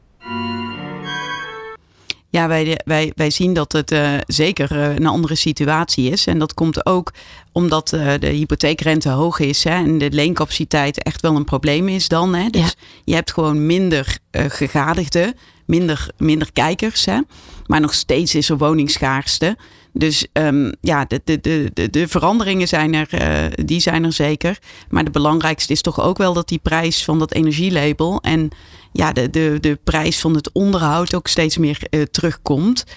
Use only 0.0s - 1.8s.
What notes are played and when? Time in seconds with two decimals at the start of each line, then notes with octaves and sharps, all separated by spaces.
0.21 G2 A#3 F4 F#4 B5 F6
0.68 D3 F3 F#3 D4 A#4
1.04 B4 C#6 G6 G#6
1.40 A4